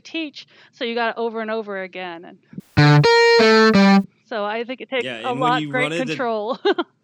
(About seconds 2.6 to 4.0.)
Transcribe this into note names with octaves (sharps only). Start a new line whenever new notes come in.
D3
A#4
A3
G3